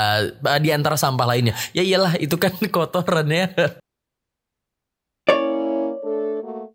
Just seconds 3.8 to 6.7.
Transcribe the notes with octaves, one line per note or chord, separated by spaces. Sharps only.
A#3 C#4 E4 C#5 D5
A3 D4 A4
A3 A#3 F#4